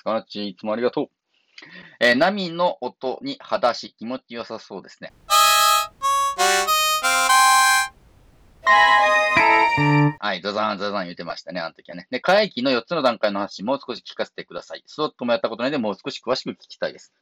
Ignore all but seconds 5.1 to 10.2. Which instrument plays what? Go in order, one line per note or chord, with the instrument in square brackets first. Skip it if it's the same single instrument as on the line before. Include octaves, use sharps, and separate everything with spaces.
[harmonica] D#5 E5 G#5
C#5
G3 F#4
D#5
C4 F5
G5 G#5 C6
[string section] E5 G#5 B5 [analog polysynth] C6 A#6
[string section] D#5 D#6
[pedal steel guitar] E4 A4 [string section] A#5 [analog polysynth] D7
[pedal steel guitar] D3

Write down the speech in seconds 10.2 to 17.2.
はい、ザザンザザン言ってましたね、あの時はね。で、回帰の4つの段階の話、もう少し聞かせてください。スロットもやったことないで、もう少し詳しく聞きたいです。